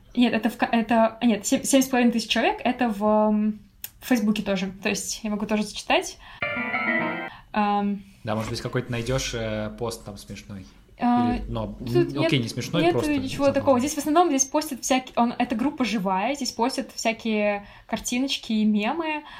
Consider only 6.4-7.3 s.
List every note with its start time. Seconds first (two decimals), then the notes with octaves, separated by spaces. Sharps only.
6.42 D5 D#5 F5
6.56 A3 B3
6.73 F5 F#5 E6
6.87 A#3 E4 D#5 E5
6.99 F3 D#4 A#4 C5
7.11 G5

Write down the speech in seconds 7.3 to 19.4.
Да, может быть, какой-то найдешь э, пост там смешной. А, Или, но, Тут окей, нет, не смешной, нет просто. ничего забавно. такого. Здесь в основном здесь постят всякие... Он, эта группа живая, здесь постят всякие картиночки и мемы.